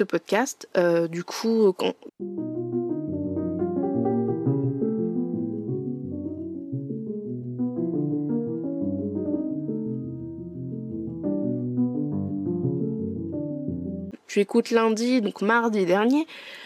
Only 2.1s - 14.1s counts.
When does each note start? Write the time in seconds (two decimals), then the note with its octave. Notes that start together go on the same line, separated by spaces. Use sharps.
2.19 G3 F4
2.37 B2 D#4
2.54 B2 F4
2.72 B3 F4
2.89 D3 D#4
3.07 F#2
3.12 D4
3.24 F#2
3.36 D#4
3.42 F3
3.59 G3 F4
3.76 C#4
3.83 G4
3.94 A#2
4.05 G4
4.11 A#3
4.28 E3 G4
4.46 C#3
4.63 C#3
4.81 A3
4.98 F3
5.15 B3
5.33 A2
5.50 G#3
5.68 C#3 F#4
5.85 B3
6.03 F#2
6.12 D4
6.20 F#3 D#4
6.37 F#3 E4
6.54 C#4
6.72 C#3
6.89 A3
7.06 G#3
7.25 B2
7.42 B2
7.59 B3
7.76 F3 E4
7.93 D3
8.11 D3
8.29 A#3
8.46 E3
8.64 C#4
8.81 G2
8.99 G#3
9.15 F#3 D#4
9.25 D4
9.33 C4 D#4
9.50 D3
9.68 A3
9.85 C3
10.02 E2
10.19 E2
10.37 F3
10.54 C3
10.72 A3
10.90 E2
11.07 E3
11.24 G3 D4
11.42 B2
11.59 B2
11.77 B3
11.94 D3
12.12 G2
12.29 G2
12.46 F3
12.63 C#3
12.80 A3
12.99 F#2
13.16 E3
13.33 D3 D4
13.50 C4
13.68 F2
13.85 G3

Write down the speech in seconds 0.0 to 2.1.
podcast. Euh, du coup, quand